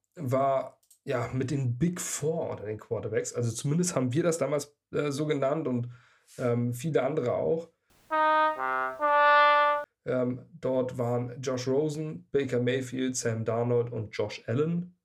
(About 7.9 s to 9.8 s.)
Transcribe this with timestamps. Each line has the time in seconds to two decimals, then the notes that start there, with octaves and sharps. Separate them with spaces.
8.12 D#4
8.58 C3
9.02 D4